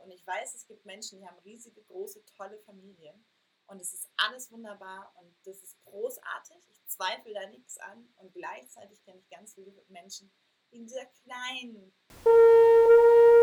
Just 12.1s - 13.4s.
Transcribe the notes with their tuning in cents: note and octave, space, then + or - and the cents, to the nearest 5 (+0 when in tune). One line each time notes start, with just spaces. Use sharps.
A#4 -25
A#4 +5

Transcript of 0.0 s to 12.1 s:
Und ich weiß, es gibt Menschen, die haben riesige, große, tolle Familien. Und es ist alles wunderbar und das ist großartig. Ich zweifle da nichts an. Und gleichzeitig kenne ich ganz viele Menschen, die in dieser kleinen